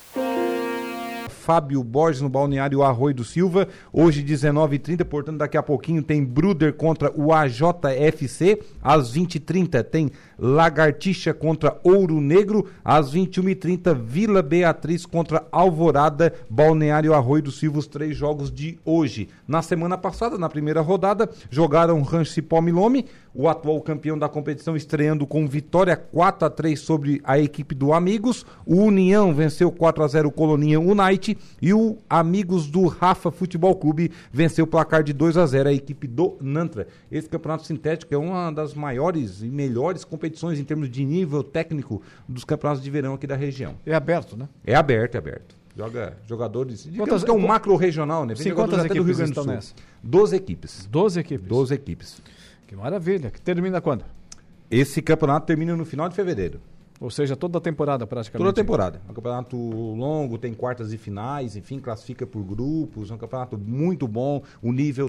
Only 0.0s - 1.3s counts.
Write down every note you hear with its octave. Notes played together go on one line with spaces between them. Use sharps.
A#3 C4
F4